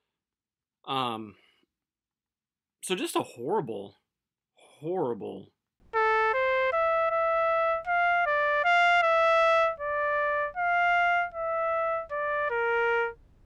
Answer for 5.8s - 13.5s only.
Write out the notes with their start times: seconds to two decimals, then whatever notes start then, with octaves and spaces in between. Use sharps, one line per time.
5.95 A4
6.34 C5
6.72 E5
7.10 E5
7.87 F5
8.26 D5
8.64 F5
9.03 E5
9.80 D5
10.57 F5
11.34 E5
12.11 D5
12.50 A#4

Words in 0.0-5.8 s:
Um, so just a horrible, horrible,